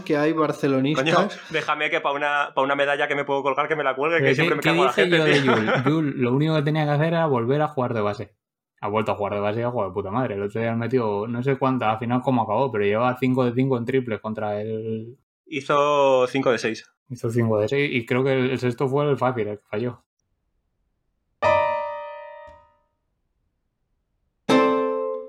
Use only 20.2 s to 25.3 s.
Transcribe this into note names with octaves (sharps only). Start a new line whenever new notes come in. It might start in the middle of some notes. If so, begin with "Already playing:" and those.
D5 D#5 A#5 B5
C4 A4 C5 D5